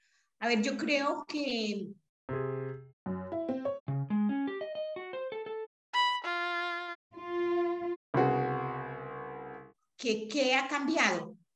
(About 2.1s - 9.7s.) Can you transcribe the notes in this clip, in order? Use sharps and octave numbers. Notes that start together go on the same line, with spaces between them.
C3 G#4
F#2
E4
C4
C#5
C#3
G#3
C#4
G4
D#5
D#5
F#4
C5
A4
A4
B5
F4
F4
C2 C#3 B3 F#4 G#4